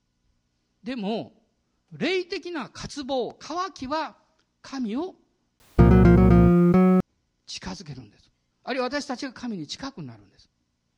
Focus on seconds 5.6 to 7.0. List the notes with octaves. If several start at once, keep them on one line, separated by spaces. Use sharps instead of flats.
C2 A#2 F3
F#3
F3
F#3
F3
F#3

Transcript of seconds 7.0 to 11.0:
近づけるんです。あるいは私たちが神に近くなるんです。